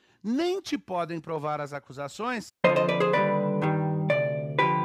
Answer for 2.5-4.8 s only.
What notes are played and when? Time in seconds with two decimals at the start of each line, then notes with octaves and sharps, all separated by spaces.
2.64 F2 D3 F3 C5 D#5
2.76 C5 D#5
2.89 B4 D5
3.00 G#4 C5
3.13 D#2 D3 G3 B4 D5
3.62 G2 D#3 G3
4.10 D2 C3 D5
4.59 D3 F3 G4 B4